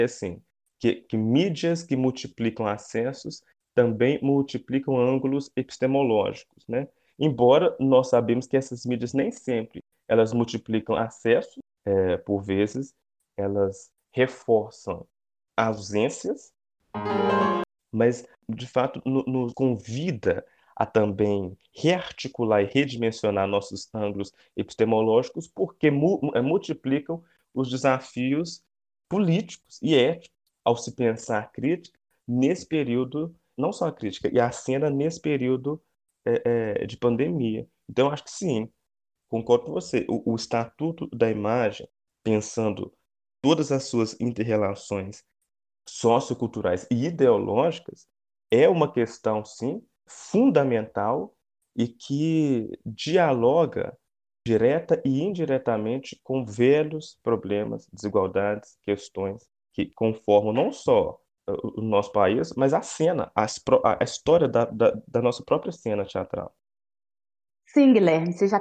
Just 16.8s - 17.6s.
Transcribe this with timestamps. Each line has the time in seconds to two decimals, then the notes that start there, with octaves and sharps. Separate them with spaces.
16.94 G#2
17.05 G#4
17.10 G3
17.17 A#4
17.26 G#2 C5
17.40 F3 C#5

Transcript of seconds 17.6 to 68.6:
mas de fato nos convida a também rearticular e redimensionar nossos ângulos epistemológicos, porque mu é, multiplicam os desafios políticos e éticos ao se pensar crítica nesse período, não só a crítica, e a cena nesse período é, é, de pandemia. Então, acho que sim, concordo com você. O, o estatuto da imagem, pensando todas as suas interrelações socioculturais e ideológicas, é uma questão, sim, fundamental e que dialoga direta e indiretamente com velhos problemas, desigualdades, questões que conformam não só o nosso país, mas a cena, a, a história da, da, da nossa própria cena teatral. Sim, Guilherme, você já